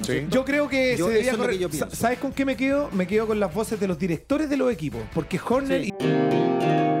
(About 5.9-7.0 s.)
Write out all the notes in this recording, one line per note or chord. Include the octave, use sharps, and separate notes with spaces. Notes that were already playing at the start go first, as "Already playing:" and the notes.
Already playing: G3
C3 D#3 A#3
C3 F3 A#3
C3 D#3 A#3 F5
D#5
C#5